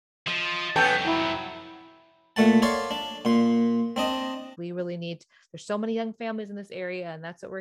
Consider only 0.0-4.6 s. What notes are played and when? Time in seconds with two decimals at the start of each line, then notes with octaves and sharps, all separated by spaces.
0.27 F3 D#5
0.76 C2 F2 B3 C#4 A4 G5
1.05 F#3 E4
2.36 A#2 A3 F#5 A5
2.62 C#5 D5 E5 F5 A5 C6
2.91 D4
3.25 A#2 C6
3.96 C4 D4 D#5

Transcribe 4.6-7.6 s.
we really need there's so many young families in this area and that's what we're